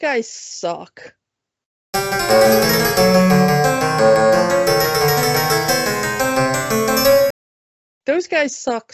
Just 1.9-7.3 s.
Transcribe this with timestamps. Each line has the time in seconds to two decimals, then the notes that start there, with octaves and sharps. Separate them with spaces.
1.94 G3 G4
2.12 G3
2.19 F4
2.29 A2 F#4
2.41 A3 G4
2.52 G#4
2.62 E3 A4
2.69 A#4
2.73 A4
2.80 A#3
2.85 G#4
2.97 F#3 A4
3.14 F#3
3.30 D3
3.48 D3
3.64 C4
3.81 D#3
3.99 A2
4.16 A2
4.33 F3
4.50 C#4
4.67 D#3 A4
4.80 D#3 A#4
4.95 A4
5.01 D3
5.08 A#4
5.17 B3
5.23 A4
5.35 D#3 A#4
5.50 E4 A4
5.68 B3 C5
5.86 G#3
6.03 D#4
6.20 C4
6.37 C3
6.54 D4
6.71 A3
6.88 C4
6.97 D5
7.05 C#4 C#5